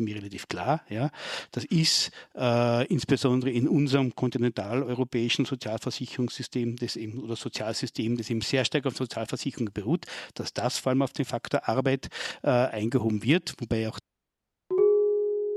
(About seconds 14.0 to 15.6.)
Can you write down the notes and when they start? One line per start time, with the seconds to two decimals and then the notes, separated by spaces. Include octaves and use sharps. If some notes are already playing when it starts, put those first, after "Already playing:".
14.71 F#4
14.78 G#4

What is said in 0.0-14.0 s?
mich relativ klar. Ja. Das ist äh, insbesondere in unserem kontinentaleuropäischen Sozialversicherungssystem das eben, oder Sozialsystem, das eben sehr stark auf Sozialversicherung beruht, dass das vor allem auf den Faktor Arbeit äh, eingehoben wird. Wobei auch